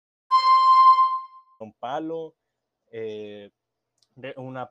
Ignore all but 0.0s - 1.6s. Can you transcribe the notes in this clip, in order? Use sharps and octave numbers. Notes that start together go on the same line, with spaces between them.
C6